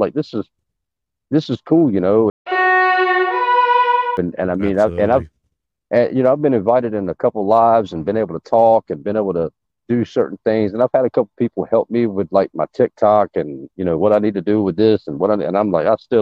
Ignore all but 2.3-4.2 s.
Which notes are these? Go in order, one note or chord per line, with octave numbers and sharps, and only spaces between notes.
F#4
B4